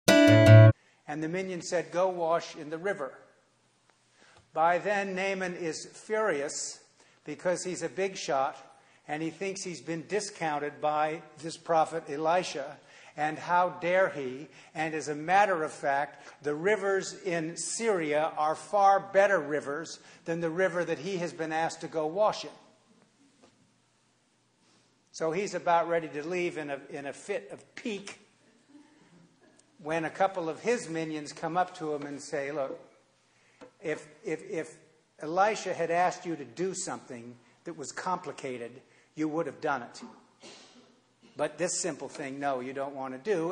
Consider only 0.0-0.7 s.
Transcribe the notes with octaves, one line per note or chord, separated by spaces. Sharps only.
D4 E4
A2
A2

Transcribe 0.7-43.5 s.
and the minion said, Go wash in the river. By then, Naaman is furious because he's a big shot and he thinks he's been discounted by this prophet Elisha. And how dare he? And as a matter of fact, the rivers in Syria are far better rivers than the river that he has been asked to go wash in. So he's about ready to leave in a, in a fit of pique when a couple of his minions come up to him and say, Look, if, if, if Elisha had asked you to do something that was complicated, you would have done it. But this simple thing, no, you don't want to do.